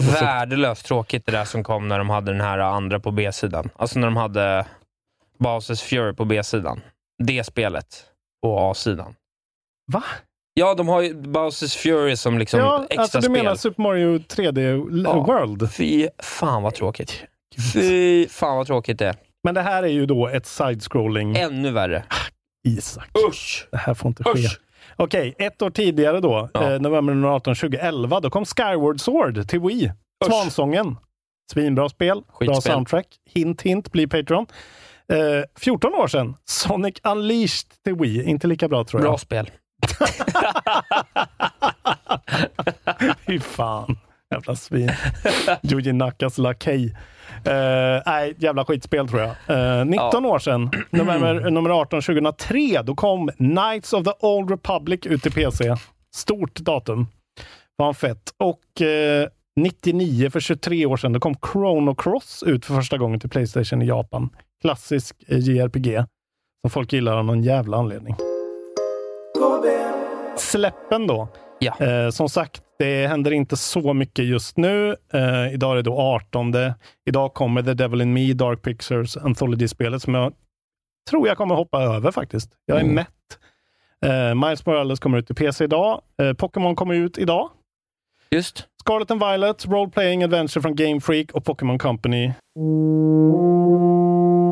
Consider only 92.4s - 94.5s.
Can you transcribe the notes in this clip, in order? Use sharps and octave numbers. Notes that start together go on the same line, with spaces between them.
D#3
F3
F3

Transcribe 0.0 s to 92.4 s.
Värdelöst tråkigt det där som kom när de hade den här andra på B-sidan. Alltså när de hade Bowsers Fury på B-sidan. Det spelet på A-sidan. Va? Ja, de har ju Bowsers Fury som liksom ja, extra alltså du spel. menar Super Mario 3D L- Ja. World? Fy fan vad tråkigt. Fy fan vad tråkigt det är. Men det här är ju då ett side-scrolling. Ännu värre. Isak. Usch! Det här får inte ske. Usch! Okej, ett år tidigare då, eh, november 18, 2011, då kom Skyward Sword till Wii. Svansången. Svinbra spel, bra Skitspel. soundtrack. Hint, hint, bli Patreon. Eh, 14 år sedan, Sonic Unleashed till Wii. Inte lika bra tror jag. Bra spel. Fy fan. Jävla svin. Yuji Nakas lakej. Uh, nej, jävla skitspel tror jag. Uh, 19 år sedan, november, nummer 18 2003, då kom Knights of the Old Republic ut till PC. Stort datum. Fan fett. Och uh, 99, för 23 år sedan, då kom Chrono Cross ut för första gången till Playstation i Japan. Klassisk eh, JRPG som folk gillar av någon jävla anledning. Släppen då. Ja. Eh, som sagt, det händer inte så mycket just nu. Eh, idag är det då 18. Idag kommer The Devil in Me, Dark Pictures Anthology-spelet som jag tror jag kommer hoppa över faktiskt. Jag är Mm. mätt. Eh, Miles Morales kommer ut i PC idag. Eh, Pokémon kommer ut idag. Just. Scarlet and Violet, Role Playing Adventure från Game Freak och Pokémon Company.